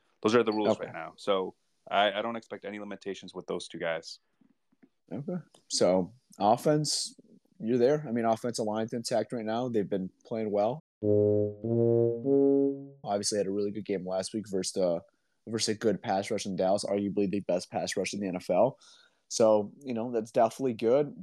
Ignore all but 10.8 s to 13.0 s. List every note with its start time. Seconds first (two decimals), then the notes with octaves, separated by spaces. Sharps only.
11.03 G#2
11.64 A#2
12.24 C#3